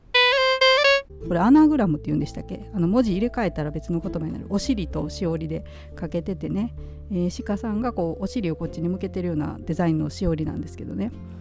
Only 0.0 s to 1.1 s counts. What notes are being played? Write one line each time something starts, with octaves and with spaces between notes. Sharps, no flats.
B4
C#5
C5
C5
D5
C#5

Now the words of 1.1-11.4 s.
これアナグラムって言うんでしたっけ？あの文字入れ替えたら別の言葉になる。お尻としおりでかけててね、えー、鹿さんがこうお尻をこっちに向けてるようなデザインのしおりなんですけどね。